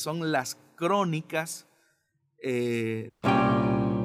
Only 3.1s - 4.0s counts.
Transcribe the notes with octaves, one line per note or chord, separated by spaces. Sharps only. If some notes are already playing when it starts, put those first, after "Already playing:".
C2 A#2 C#4 G4 G5